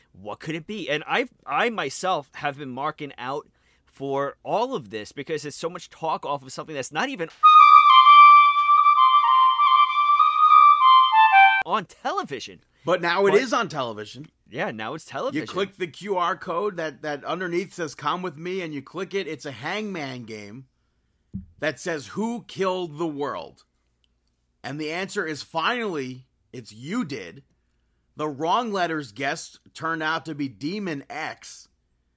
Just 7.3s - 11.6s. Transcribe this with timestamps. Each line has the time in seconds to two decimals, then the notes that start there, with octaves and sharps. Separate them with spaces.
7.43 D#6
7.59 D6
7.74 D6
7.85 D6
7.90 C6
8.05 D6
8.67 D6
8.77 D#6
8.82 D6
8.97 C6
9.13 D6
9.24 A#5
9.28 C6
9.58 D6
9.67 C6
9.76 D6
9.88 D6
10.12 D6
10.19 D#6
10.42 D#6
10.50 D6
10.80 C6
11.12 A5
11.32 G5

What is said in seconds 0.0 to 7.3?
what could it be. And I I myself have been marking out for all of this because it's so much talk off of something that's not even